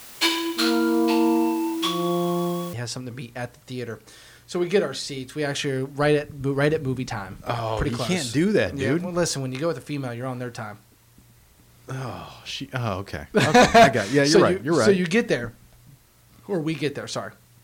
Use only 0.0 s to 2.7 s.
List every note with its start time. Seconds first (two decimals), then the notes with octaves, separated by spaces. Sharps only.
0.22 E4
0.58 A#3 E4 F6
1.08 A5
1.83 F3 C#6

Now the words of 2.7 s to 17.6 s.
It has something to be at the theater. So we get our seats. We actually are right at right at movie time. Oh, you can't do that, Yeah, dude. well, listen, when you go with a female, you're on their time. Oh, she. Oh, okay. Okay, I got. Yeah, you're so right. You, You, are right. So you get there, or we get there. Sorry,